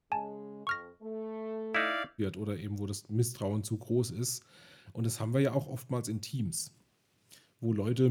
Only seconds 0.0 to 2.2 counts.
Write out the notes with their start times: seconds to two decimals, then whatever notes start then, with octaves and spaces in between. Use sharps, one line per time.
0.12 C#3 G#3 G#5 A5
0.67 F2 C#6 F6 A#6
1.01 A3
1.75 D#4 E4 D5 F5